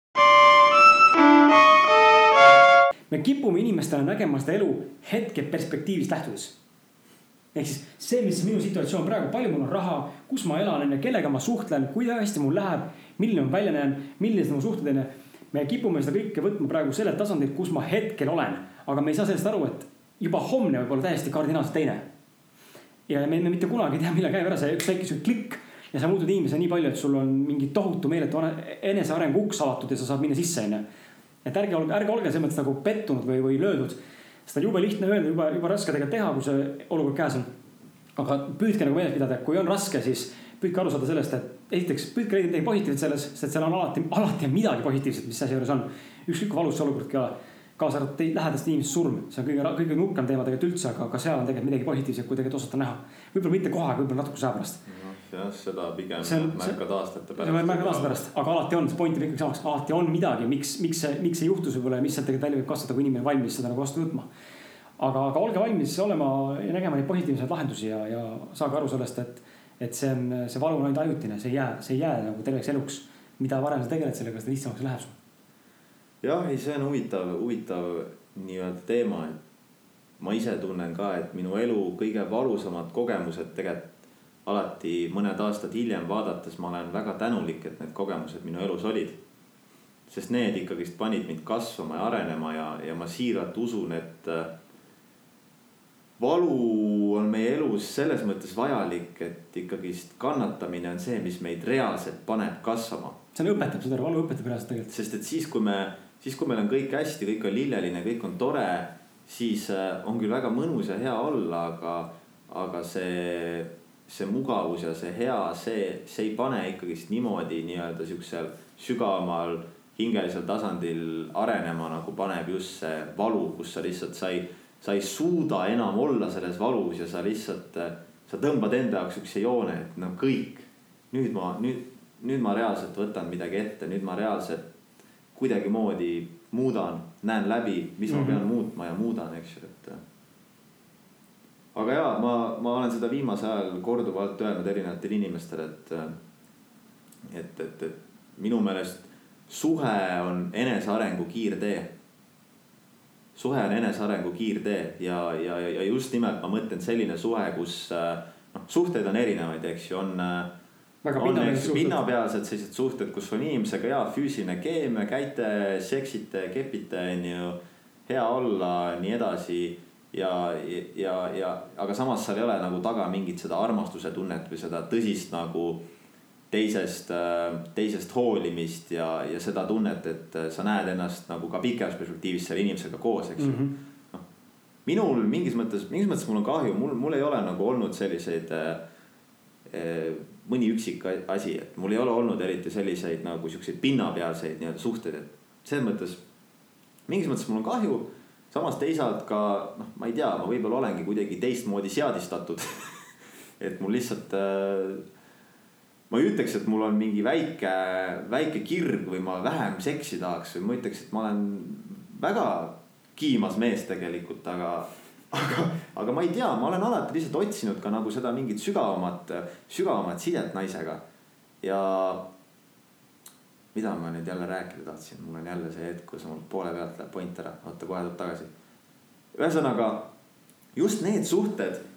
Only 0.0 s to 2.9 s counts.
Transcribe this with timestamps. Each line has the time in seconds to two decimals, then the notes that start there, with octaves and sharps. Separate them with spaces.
0.17 D5 C6
0.74 E6
1.17 D4 E4
1.51 D#5 C#6
1.87 A4 D#5
2.35 C#5 F5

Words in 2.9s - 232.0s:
me kipume inimestena nägema seda elu hetke perspektiivist lähtudes ehk siis see, mis minu situatsioon praegu, palju mul on raha, kus ma elan, onju, kellega ma suhtlen, kui hästi mul läheb, milline ma välja näen, millised mu suhted onju. Me kipume seda kõike võtma praegu sellelt tasandilt, kus ma hetkel olen, aga me ei saa sellest aru, et juba homne võib olla täiesti kardinaalselt teine. ja me, me mitte kunagi ei tea, millal käib ära see üks väike sihuke klikk ja sa muutud inimesena nii palju, et sul on mingi tohutu meeletu enesearengu uks avatud ja sa saad minna sisse, onju. et ärge olge, ärge olge selles mõttes nagu pettunud või, või löödud seda on jube lihtne öelda, jube, jube raske tegelikult teha, kui see olukord käes on. aga püüdke nagu meeles pidada, et kui on raske, siis püüdke aru saada sellest, et esiteks püüdke leida midagi positiivset selles, sest seal on alati, alati on midagi positiivset, mis asja juures on. ükskõik kui valus see olukord ka kaasa arvatud lähedaste inimeste surm, see on kõige, kõige nurkam teema tegelikult üldse, aga ka seal on tegelikult midagi positiivset, kui tegelikult osata näha. võib-olla mitte kohe, võib-olla natukese aja pärast. -hmm jah, seda pigem on, märkad aastate pärast. märkad aastate pärast, aga alati on, see point on ikkagi samaks, alati on midagi, miks, miks see, miks see juhtus võib-olla ja mis sealt tegelikult välja võib kasvada, kui inimene on valmis seda nagu vastu võtma. aga, aga olge valmis olema ja nägema neid positiivseid lahendusi ja, ja saage aru sellest, et, et see on, see valu on ainult ajutine, see ei jää, see ei jää nagu terveks eluks. mida varem sa tegeled sellega, seda lihtsamaks läheb sul. jah, ei, see on huvitav, huvitav nii-öelda teema, et ma ise tunnen ka, et minu elu kõige valusamad kogemused tegelikult alati mõned aastad hiljem vaadates ma olen väga tänulik, et need kogemused minu elus olid. sest need ikkagist panid mind kasvama ja arenema ja, ja ma siiralt usun, et äh, valu on meie elus selles mõttes vajalik, et ikkagist kannatamine on see, mis meid reaalselt paneb kasvama. see õpetab seda, valu õpetab reaalselt tegelikult. sest et siis, kui me, siis kui meil on kõik hästi, kõik on lilleline, kõik on tore, siis äh, on küll väga mõnus ja hea olla, aga, aga see see mugavus ja see hea, see, see ei pane ikkagist niimoodi nii-öelda siuksel sügavamal hingelisel tasandil arenema, nagu paneb just see valu, kus sa lihtsalt, sa ei, sa ei suuda enam olla selles valus ja sa lihtsalt, sa tõmbad enda jaoks siukse joone, et no kõik. nüüd ma, nüüd, nüüd ma reaalselt võtan midagi ette, nüüd ma reaalselt kuidagimoodi muudan, näen läbi, mis mm -hmm. ma mhm. pean muutma ja muudan, eks ju, et aga ja ma, ma olen seda viimasel ajal korduvalt öelnud erinevatele inimestele, et. et, et, et minu meelest suhe on enesearengu kiirtee. Suhe on enesearengu kiirtee ja, ja, ja just nimelt ma mõtlen selline suhe, kus noh, suhteid on erinevaid, eks ju, on. on eks pinnapealsed sellised suhted, kus on inimesega hea füüsiline keemia, käite, seksite, kepite, on ju. hea olla, nii edasi ja, ja, ja aga samas seal ei ole nagu taga mingit seda armastuse tunnet või seda tõsist nagu teisest, teisest hoolimist ja, ja seda tunnet, et sa näed ennast nagu ka pikas perspektiivis selle inimesega koos, eks ju mm -hmm.. noh, minul mingis mõttes, mingis mõttes mul on kahju, mul, mul ei ole nagu olnud selliseid äh, mõni üksik asi, et mul ei ole olnud eriti selliseid nagu siukseid pinnapealseid nii-öelda suhteid, et selles mõttes. mingis mõttes mul on kahju samas teisalt ka noh, ma ei tea, ma võib-olla olengi kuidagi teistmoodi seadistatud et mul lihtsalt äh,. Ma ei ütleks, et mul on mingi väike, väike kirg või ma vähem seksi tahaks või ma ütleks, et ma olen väga kiimas mees tegelikult, aga. aga, aga ma ei tea, ma olen alati lihtsalt otsinud ka nagu seda mingit sügavamat, sügavamat sidet naisega ja mida ma nüüd jälle rääkida tahtsin, mul on jälle see hetk, kus mul poole pealt läheb point ära, oota kohe tuleb tagasi. ühesõnaga just need suhted,